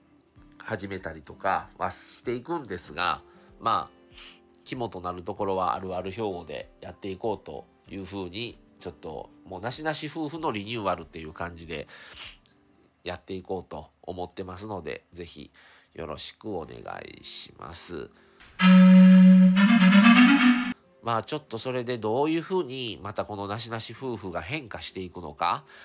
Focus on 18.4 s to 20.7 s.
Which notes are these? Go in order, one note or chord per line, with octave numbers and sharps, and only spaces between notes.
F#3
G3
A#3
F#3
G3
A#3
B3
C#4
B3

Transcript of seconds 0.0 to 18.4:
始めたりとかはしていくんですが、まあ、肝となるところはあるある兵庫でやっていこうというふうに、ちょっともうなしなし夫婦のリニューアルっていう感じでやっていこうと思ってますので、ぜひよろしくお願いします。